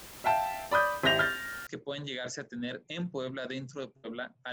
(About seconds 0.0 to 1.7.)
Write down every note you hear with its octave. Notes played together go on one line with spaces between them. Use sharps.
E5 F5 G5 A5
D5 B5 D#6 G6
G#1 E4 G4 G6 A#6 F7
F6 G6 A6